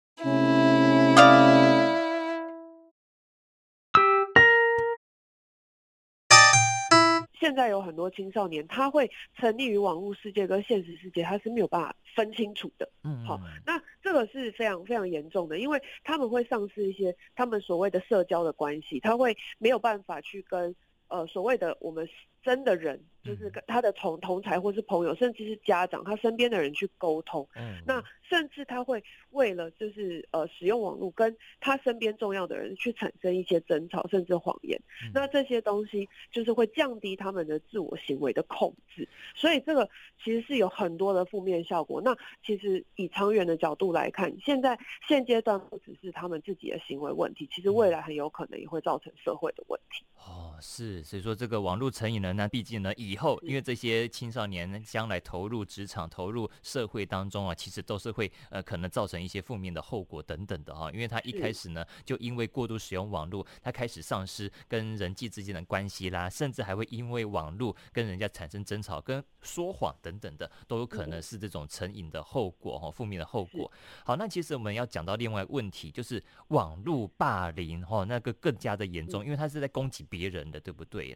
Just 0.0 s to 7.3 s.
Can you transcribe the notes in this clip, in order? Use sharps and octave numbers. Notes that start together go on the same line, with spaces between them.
C3 A3 C#4 E4
D5 F5 D#6
G4 E6
A#4 A#6
D5 D#5 G5 A5 D#6
G5
E4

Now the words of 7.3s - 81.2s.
现在有很多青少年，他会沉溺于网络世界跟现实世界，他是没有办法分清楚的。嗯，好，那这个是非常非常严重的，因为他们会丧失一些他们所谓的社交的关系，他会没有办法去跟呃所谓的我们真的人。就是跟他的同同才或是朋友，甚至是家长，他身边的人去沟通。嗯，那甚至他会为了就是呃使用网络，跟他身边重要的人去产生一些争吵，甚至谎言。嗯。那这些东西就是会降低他们的自我行为的控制。所以这个其实是有很多的负面效果。那其实以长远的角度来看，现在现阶段不只是他们自己的行为问题，其实未来很有可能也会造成社会的问题。哦，是，所以说这个网络成瘾呢，那毕竟呢以以后，因为这些青少年将来投入职场、投入社会当中啊，其实都是会呃可能造成一些负面的后果等等的哈。因为他一开始呢，就因为过度使用网络，他开始丧失跟人际之间的关系啦，甚至还会因为网络跟人家产生争吵、跟说谎等等的，都有可能是这种成瘾的后果哈，负面的后果。好，那其实我们要讲到另外问题，就是网络霸凌哈，那个更加的严重，因为他是在攻击别人的，对不对？